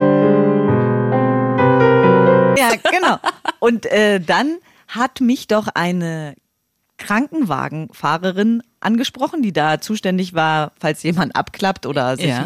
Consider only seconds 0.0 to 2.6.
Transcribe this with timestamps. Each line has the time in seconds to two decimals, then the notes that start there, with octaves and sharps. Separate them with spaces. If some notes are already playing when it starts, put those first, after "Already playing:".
Already playing: D3 G3 C5
0.22 G#3
0.68 B2
1.12 C4
1.58 C3 B4
1.80 A#4
2.03 F#3 B4
2.26 C5